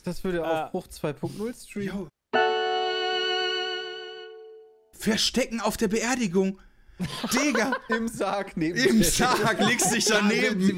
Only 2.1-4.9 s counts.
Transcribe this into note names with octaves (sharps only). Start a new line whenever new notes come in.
F#4 A4 E5 F#5 F#6